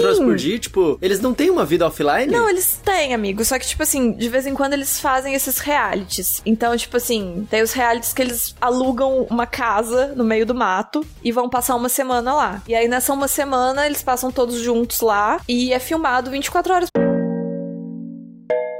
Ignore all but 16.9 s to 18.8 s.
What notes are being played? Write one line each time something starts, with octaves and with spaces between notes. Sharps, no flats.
F3 A#3 C#4 A#4 C#5
B4 D#5